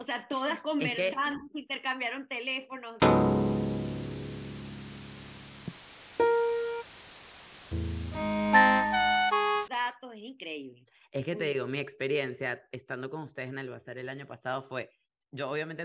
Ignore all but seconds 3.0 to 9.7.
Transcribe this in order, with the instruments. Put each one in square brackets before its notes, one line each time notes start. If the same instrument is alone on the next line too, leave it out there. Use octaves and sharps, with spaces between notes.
[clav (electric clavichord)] C#2 G#2 F#3 G#3 B3 A4
[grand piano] A#4
[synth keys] E2 A2
[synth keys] G#1 [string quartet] G#3 D#4
[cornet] C4 [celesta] A5 A6 A#6
[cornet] F#5
[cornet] G#4 [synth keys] C#6